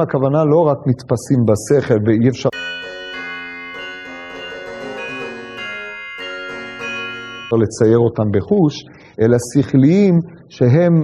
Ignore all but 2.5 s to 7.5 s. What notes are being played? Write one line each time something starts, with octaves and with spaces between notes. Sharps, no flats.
F2 F#6 A#6 D#7 F#7
F#2
F2 C#6 G#6 C7 F#7
F#2 F#6 A#6 F7
F2
F#2
F2 F#6 A#6 F7
F#2
F#2 A#2
G#2 C3
A#2 C#6 G#6 D#7 F#7
C3
F#2 A#2
G#2 F6 G#6 C7 F7
F#2 F6 A#6 F7
F#2 A#2
F#2 A#2 C#6 G#6 D#7 F#7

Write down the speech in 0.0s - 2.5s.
הכוונה לא רק נתפסים בשכל ואי אפשר